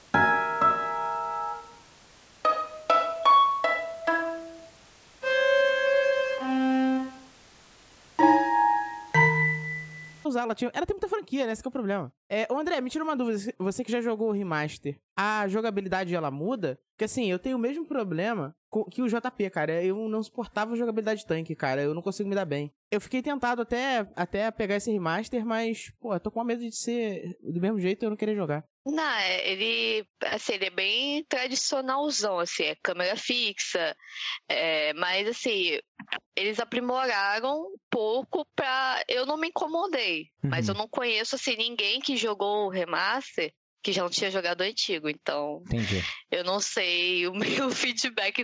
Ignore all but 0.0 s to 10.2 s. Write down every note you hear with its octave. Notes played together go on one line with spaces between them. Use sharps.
A#4 E5 G#5
E5
D#5
E5
C#6
E5
E4
C5 C#5
C4
D#4 E4 C#5 G#5 A#5
D#3 A#5 B5 B6